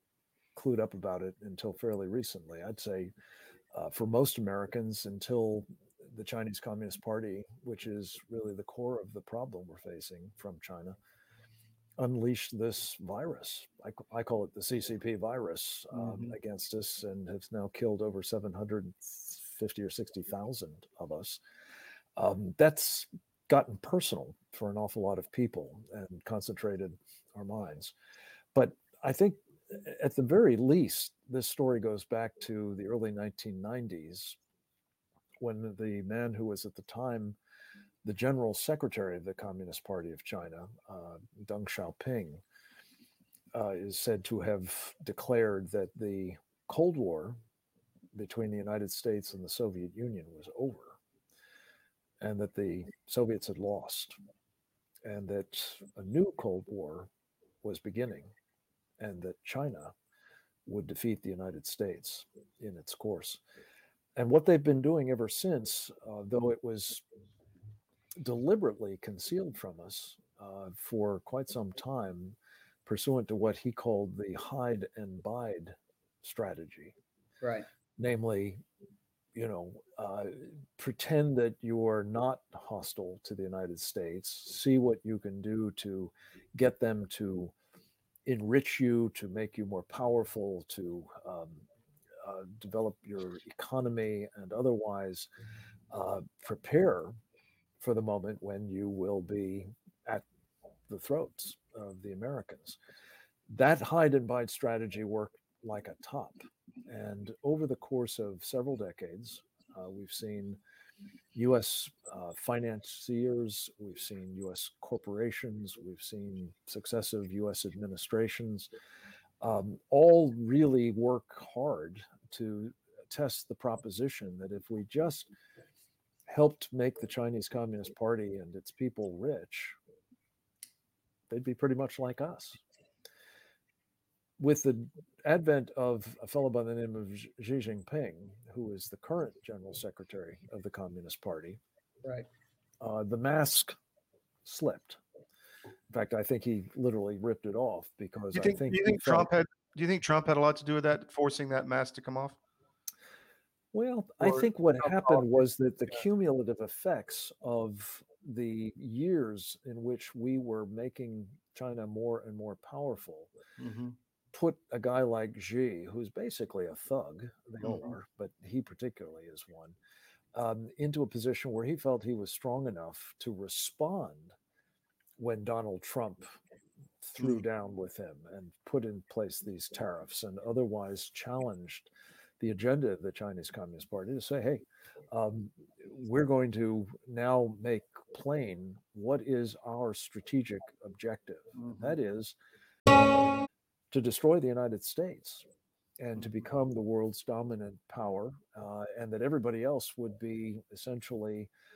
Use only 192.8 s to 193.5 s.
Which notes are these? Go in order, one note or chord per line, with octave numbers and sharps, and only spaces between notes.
C#4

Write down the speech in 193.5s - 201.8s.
to destroy the United States and to mm-hmm. become the world's dominant power, uh, and that everybody else would be essentially